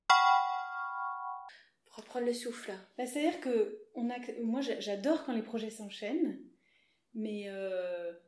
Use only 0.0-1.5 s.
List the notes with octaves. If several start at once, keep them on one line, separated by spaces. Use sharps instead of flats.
F#5 G5 B5 C#6 F6